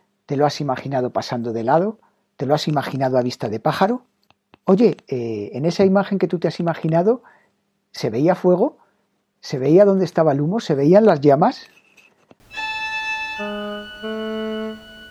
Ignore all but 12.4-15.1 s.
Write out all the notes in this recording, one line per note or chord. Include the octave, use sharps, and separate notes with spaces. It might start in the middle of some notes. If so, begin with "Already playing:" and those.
A5 E6
G#3 F#6
A3